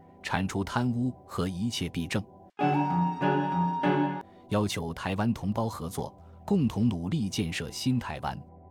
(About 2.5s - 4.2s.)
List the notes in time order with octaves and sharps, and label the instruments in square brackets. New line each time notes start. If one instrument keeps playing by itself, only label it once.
[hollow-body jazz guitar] D3 F#3 D4 G#4 [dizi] F#5
[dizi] A#5
[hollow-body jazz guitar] F2
D3 F#3 D4 G#4
F2
D3 F#3 D4 G#4